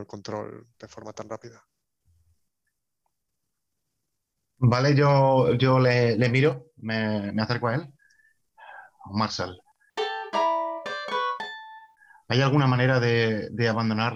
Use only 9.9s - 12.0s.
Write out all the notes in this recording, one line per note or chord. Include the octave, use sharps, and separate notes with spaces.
G4 A4 A5
E4 D5 A#5 B5
C5 D5
B4 C#6
A5